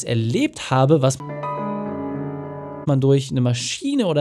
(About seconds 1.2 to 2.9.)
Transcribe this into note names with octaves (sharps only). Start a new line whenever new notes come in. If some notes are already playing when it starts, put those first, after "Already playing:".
Already playing: D3 B5
D4
B5 D#6
G#3
F#2
D3
D4